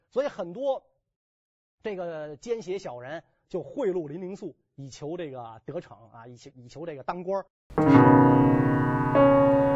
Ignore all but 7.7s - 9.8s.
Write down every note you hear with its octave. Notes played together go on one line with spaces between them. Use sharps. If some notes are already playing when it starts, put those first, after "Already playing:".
D#3
C#3
B2
C#3
C#4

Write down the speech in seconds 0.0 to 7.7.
所以很多这个奸邪小人就贿赂林灵素。以求这个得逞啊，以求以求这个当官，